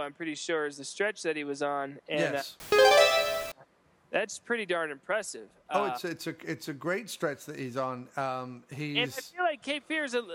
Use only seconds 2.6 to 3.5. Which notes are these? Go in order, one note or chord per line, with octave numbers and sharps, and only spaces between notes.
G#4
C5
G5
D5
E5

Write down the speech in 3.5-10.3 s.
uh, that's pretty darn impressive. Oh, Uh, it's it's a it's a great stretch that he's on. Um, And I feel like Cape Fear is